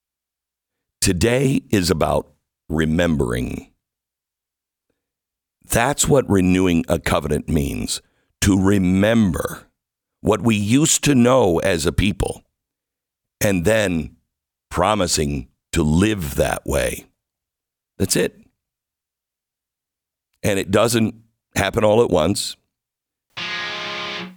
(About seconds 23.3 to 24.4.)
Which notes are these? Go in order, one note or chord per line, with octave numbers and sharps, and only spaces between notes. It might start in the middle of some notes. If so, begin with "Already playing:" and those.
F3 G#3